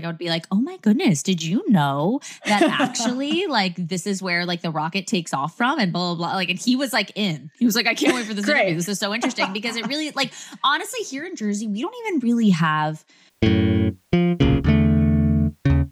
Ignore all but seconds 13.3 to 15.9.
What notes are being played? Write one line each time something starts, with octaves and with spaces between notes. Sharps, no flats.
F#2 A2
F3
D1 B1 A#2 C#3
E2 D3 A3
D#2 C#3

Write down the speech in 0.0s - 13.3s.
I would be like, "Oh my goodness, did you know that actually like this is where like the rocket takes off from?" And blah blah blah. Like, and he was like in. He was like, "I can't wait for this interview. This is so interesting because it really like honestly here in Jersey, we don't even really have."